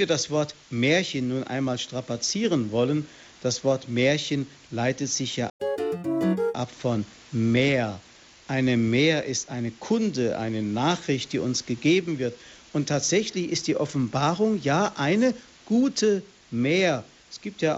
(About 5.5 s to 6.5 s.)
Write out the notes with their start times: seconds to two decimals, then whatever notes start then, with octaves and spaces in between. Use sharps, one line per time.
5.61 G#4 C#5
5.78 D4 F4 F#4 A4
5.92 F3
6.04 C#3 E4
6.21 F#3 D4 B4
6.37 G#4 A#4